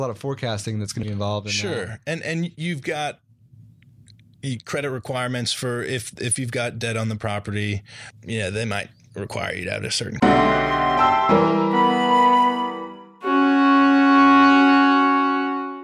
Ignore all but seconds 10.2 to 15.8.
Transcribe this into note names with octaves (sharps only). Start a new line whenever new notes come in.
B1 D3 G4 E5 F#5 C6
G5 A5 E6
E3 G3 A#4
B3 B5
C#4 F#4